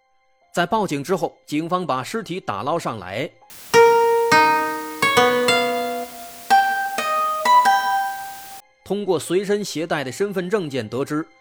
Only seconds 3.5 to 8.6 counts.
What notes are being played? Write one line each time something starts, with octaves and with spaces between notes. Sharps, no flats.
A#4
D#4
C#5
B3
F5
G5
D#5
B5
G5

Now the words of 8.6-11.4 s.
通过随身携带的身份证件得知，